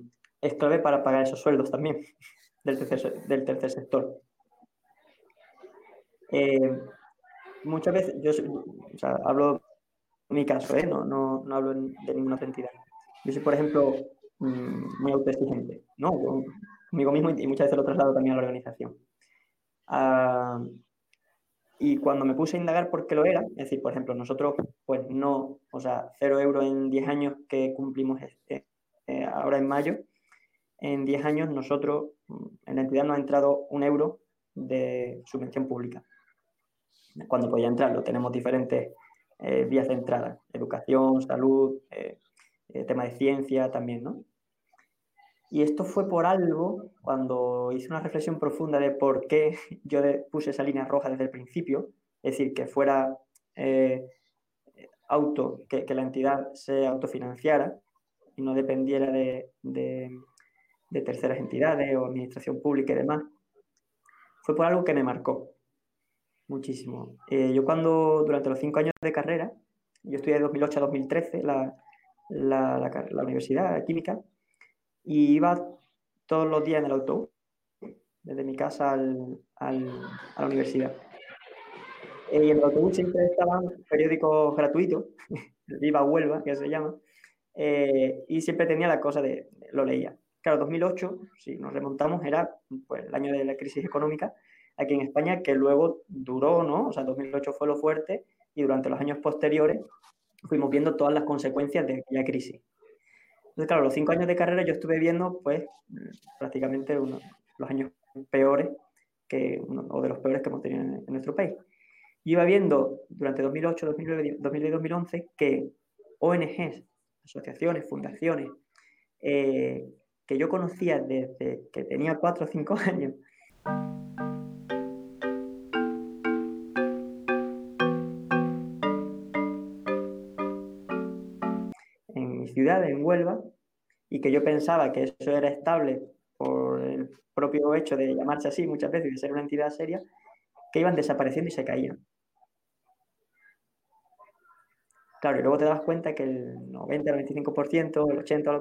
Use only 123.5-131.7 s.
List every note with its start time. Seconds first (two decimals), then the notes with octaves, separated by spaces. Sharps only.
123.66 D3 G3 B3
124.18 D3 G3 B3
124.70 C4 G4 B4 D5
125.22 C4 G4 B4 D5
125.73 B3 E4 A4
126.25 B3 E4 A4
126.76 B3 F#4 C5
127.28 B3 F#4 C5
127.80 E3 B3 F#4 B4
128.31 E3 B3 F#4 B4
128.83 G3 D4 A4 D5
129.34 G3 D4 A4 D5
129.86 G3 D4 G4 C5
130.38 G3 D4 G4 C5
130.89 F#3 A3 C4 F#4 A4
131.42 F#3 A3 C4 F#4 A4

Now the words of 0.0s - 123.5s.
es clave para pagar esos sueldos también del tercer, del tercer sector. Eh, muchas veces, yo o hablo mi caso, ¿eh? no, no, no hablo de ninguna otra entidad. Yo soy, por ejemplo, mm, muy autoexigente, ¿no? Conmigo mismo y muchas veces lo traslado también a la organización. Ah, y cuando me puse a indagar por qué lo era, es decir, por ejemplo, nosotros, pues no, o sea, cero euros en 10 años que cumplimos este, ahora en mayo, en 10 años nosotros, mm, en la entidad nos ha entrado un euro de subvención pública. Cuando podía entrarlo, tenemos diferentes eh, vías de entrada, educación, salud, eh, tema de ciencia también, ¿no? Y esto fue por algo, cuando hice una reflexión profunda de por qué yo puse esa línea roja desde el principio, es decir, que fuera auto, que, la entidad se autofinanciara, y no dependiera de, terceras entidades o administración pública y demás, fue por algo que me marcó muchísimo. Eh, yo cuando, durante los cinco años de carrera, yo estudié de 2008 a 2013 la, la, la, universidad química y iba todos los días en el autobús, desde mi casa al, a la universidad. Eh, y en el autobús siempre estaban periódicos gratuitos, Viva Huelva, que se llama, eh, y siempre tenía la cosa de, lo leía. Claro, 2008, si nos remontamos, era pues, el año de la crisis económica aquí en España, que luego duró, ¿no? O sea, 2008 fue lo fuerte y durante los años posteriores fuimos viendo todas las consecuencias de aquella crisis. Entonces, claro, los cinco años de carrera yo estuve viendo, pues, prácticamente uno, los años peores que, o de los peores que hemos tenido en, nuestro país. Y iba viendo durante 2008, 2009, 2010 2011 que ONGs asociaciones, fundaciones, eh, que yo conocía desde que tenía cuatro o cinco años